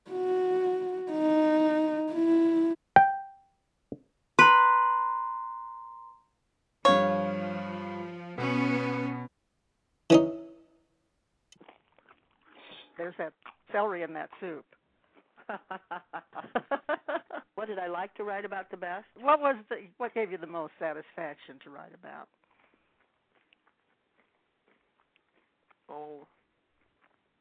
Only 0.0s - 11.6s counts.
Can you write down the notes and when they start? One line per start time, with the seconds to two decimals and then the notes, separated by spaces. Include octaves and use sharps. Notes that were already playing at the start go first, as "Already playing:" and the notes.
0.11 F#4
1.12 D#4
2.12 E4
2.96 G5
4.39 B4 A#5 C6
6.85 G2 F3 C#5 F5
8.38 B2 B3 C#4
10.10 E3 C#4 D#4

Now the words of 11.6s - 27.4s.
There's that celery in that soup. what did I like to write about the best? what was the what gave you the most satisfaction to write about? Oh,